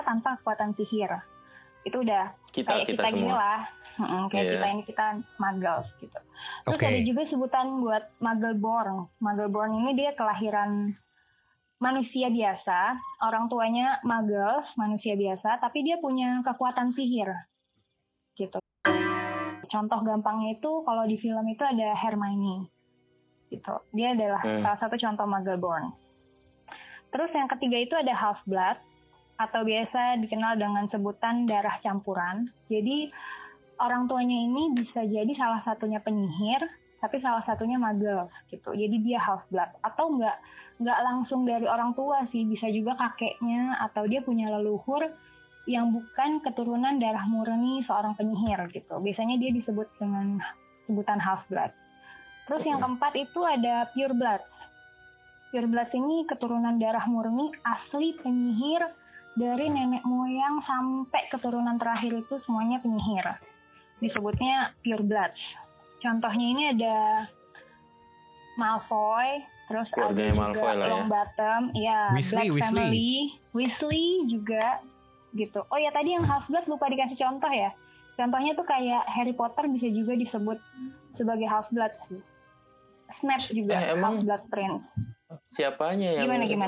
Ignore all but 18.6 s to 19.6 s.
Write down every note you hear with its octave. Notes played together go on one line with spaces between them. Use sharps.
G#2 F#3 E4 D5 G6 B6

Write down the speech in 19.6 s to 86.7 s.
Contoh gampangnya itu kalau di film itu ada Hermione. Gitu. Dia adalah Hmm. salah satu contoh Muggleborn. Terus yang ketiga itu ada Half-Blood atau biasa dikenal dengan sebutan darah campuran. Jadi orang tuanya ini bisa jadi salah satunya penyihir, tapi salah satunya muggles gitu. Jadi dia half blood atau enggak nggak langsung dari orang tua sih, bisa juga kakeknya atau dia punya leluhur yang bukan keturunan darah murni seorang penyihir gitu. Biasanya dia disebut dengan sebutan half blood. Terus yang keempat itu ada pure blood. Pure blood ini keturunan darah murni asli penyihir dari nenek moyang sampai keturunan terakhir itu semuanya penyihir. Disebutnya pure blood. Contohnya ini ada Malfoy, terus Keluarganya ada juga Malfoy lah ya. Longbottom, ya Weasley, Black Weasley. Family, Weasley juga gitu. Oh ya tadi yang Half-Blood lupa dikasih contoh ya. Contohnya tuh kayak Harry Potter bisa juga disebut sebagai Half-Blood sih. Snape juga Eh, emang- Half-Blood Prince. Siapanya yang Gimana, gimana?